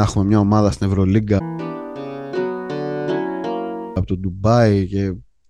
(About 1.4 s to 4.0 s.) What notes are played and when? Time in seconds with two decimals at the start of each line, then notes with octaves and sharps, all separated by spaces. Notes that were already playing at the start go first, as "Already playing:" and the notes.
Already playing: E3 A#3 E4
1.59 B3 D4 G4
1.96 C#3
2.33 F#3 B3 F#4
2.70 D3
3.08 F#3 C#4 E4
3.44 A#3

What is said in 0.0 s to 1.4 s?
έχουμε μια ομάδα στην Ευρωλίγκα